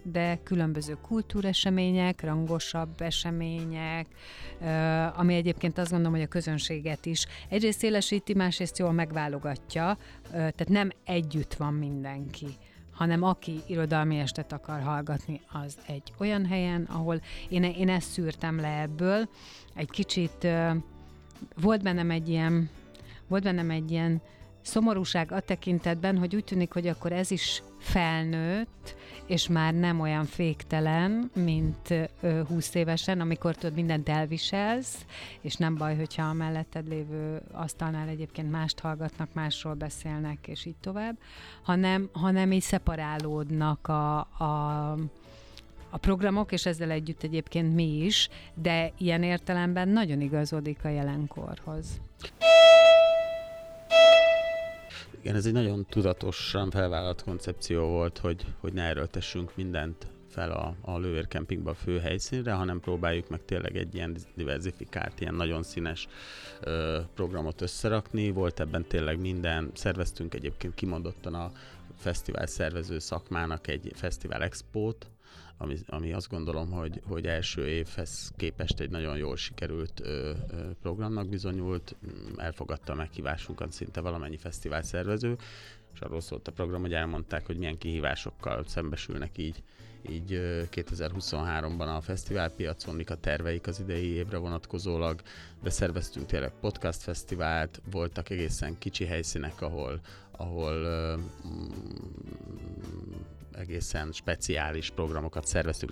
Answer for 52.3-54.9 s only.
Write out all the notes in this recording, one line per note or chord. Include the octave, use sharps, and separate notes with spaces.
E5
E5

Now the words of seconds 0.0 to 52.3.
de különböző kultúresemények, rangosabb események, ö, ami egyébként azt gondolom, hogy a közönséget is egyrészt szélesíti, másrészt jól megválogatja, ö, tehát nem együtt van mindenki hanem aki irodalmi estet akar hallgatni, az egy olyan helyen, ahol én, én ezt szűrtem le ebből, egy kicsit volt bennem egy ilyen volt bennem egy ilyen szomorúság a tekintetben, hogy úgy tűnik, hogy akkor ez is felnőtt, és már nem olyan féktelen, mint ö, 20 évesen, amikor tudod, mindent elviselsz, és nem baj, hogyha a melletted lévő asztalnál egyébként mást hallgatnak, másról beszélnek, és így tovább, hanem, hanem így szeparálódnak a, a a programok, és ezzel együtt egyébként mi is, de ilyen értelemben nagyon igazodik a jelenkorhoz.